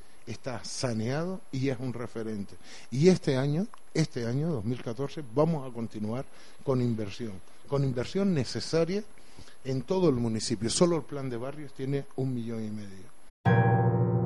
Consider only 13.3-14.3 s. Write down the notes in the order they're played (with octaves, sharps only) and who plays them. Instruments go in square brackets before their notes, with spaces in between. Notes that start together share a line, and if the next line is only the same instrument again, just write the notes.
[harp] F1 B1 A#2 G5 G#6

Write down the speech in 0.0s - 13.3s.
está saneado y es un referente. Y este año, este año 2014, vamos a continuar con inversión, con inversión necesaria en todo el municipio. Solo el plan de barrios tiene un millón y medio